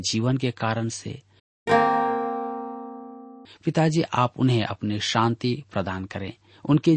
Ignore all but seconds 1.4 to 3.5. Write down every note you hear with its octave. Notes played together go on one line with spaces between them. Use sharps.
A#3 C4 A#4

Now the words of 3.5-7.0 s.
पिताजी, आप उन्हें अपनी शांति प्रदान करें, उनके